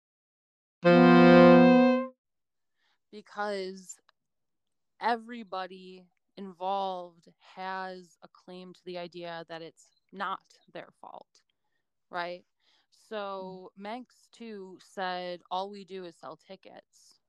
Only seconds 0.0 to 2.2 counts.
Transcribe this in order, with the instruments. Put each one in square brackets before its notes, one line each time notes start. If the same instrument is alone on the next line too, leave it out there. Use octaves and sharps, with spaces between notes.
[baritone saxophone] F3 [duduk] B3 [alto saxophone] C5